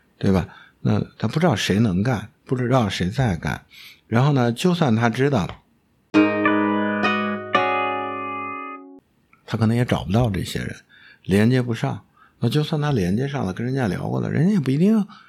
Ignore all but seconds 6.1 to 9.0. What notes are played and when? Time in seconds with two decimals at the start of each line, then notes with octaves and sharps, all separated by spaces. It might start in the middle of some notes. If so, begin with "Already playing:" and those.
6.14 G#2 D#4 A#4
6.45 G#3 B4 D5
7.03 F#4 D#5 F#5
7.55 C#4 F#4 G#4 D5